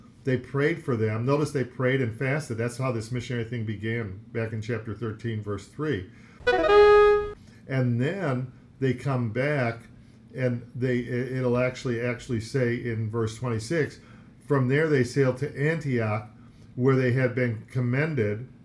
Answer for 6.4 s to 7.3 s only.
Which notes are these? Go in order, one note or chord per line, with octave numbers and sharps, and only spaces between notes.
B4
F#4
E4
D#5
G#4